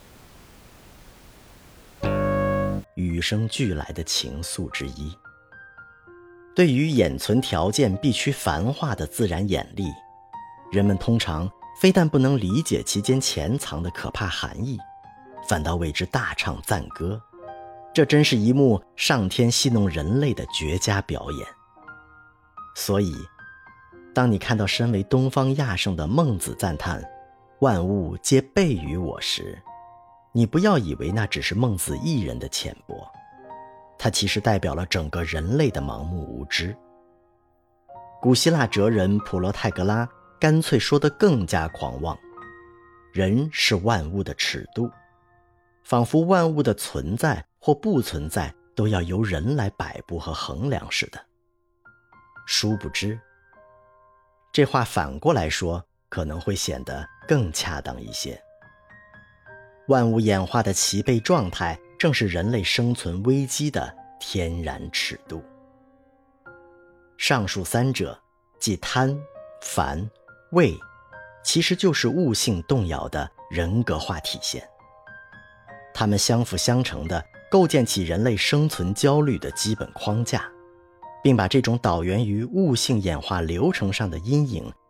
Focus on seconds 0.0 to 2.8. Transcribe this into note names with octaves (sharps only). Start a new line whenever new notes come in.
G1 G2 C#5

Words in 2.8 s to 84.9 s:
与生俱来的情愫之一。对于演存条件必须繁化的自然眼力，人们通常非但不能理解其间潜藏的可怕含义，反倒为之大唱赞歌。这真是一幕上天戏弄人类的绝佳表演。所以，当你看到身为东方亚圣的孟子赞叹“万物皆备于我”时，你不要以为那只是孟子一人的浅薄，他其实代表了整个人类的盲目无知。古希腊哲人普罗泰戈拉干脆说得更加狂妄：人是万物的尺度，仿佛万物的存在或不存在都要由人来摆布和衡量似的。殊不知，这话反过来说可能会显得更恰当一些。万物演化的齐备状态，正是人类生存危机的天然尺度。上述三者，即贪、烦、畏。其实就是悟性动摇的人格化体现。它们相辅相成的构建起人类生存焦虑的基本框架，并把这种导源于悟性演化流程上的阴影